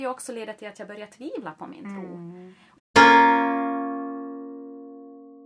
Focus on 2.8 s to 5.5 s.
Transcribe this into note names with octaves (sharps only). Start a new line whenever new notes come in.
A#3 C#4 F4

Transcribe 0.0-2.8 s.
ju också leda till att jag börjar tvivla på min tro.